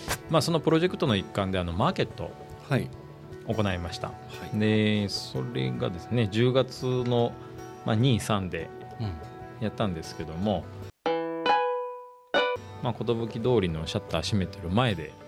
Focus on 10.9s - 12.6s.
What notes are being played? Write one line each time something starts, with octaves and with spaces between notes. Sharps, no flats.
E3
B4 G#5
B4 D5 F#5